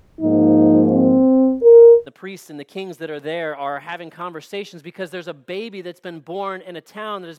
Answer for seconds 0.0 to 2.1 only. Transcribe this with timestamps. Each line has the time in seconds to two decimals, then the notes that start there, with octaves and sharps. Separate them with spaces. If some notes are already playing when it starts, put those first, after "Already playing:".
0.20 G#2 F3 A#3 D#4
0.92 C4
1.62 A#4